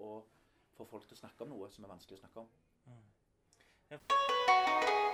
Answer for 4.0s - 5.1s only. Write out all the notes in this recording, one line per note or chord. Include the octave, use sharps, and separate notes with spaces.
C#5
B4
F#4
D#4
B4
G#4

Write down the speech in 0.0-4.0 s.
å få folk til å snakke om noe som er vanskelig å snakke om. Ja,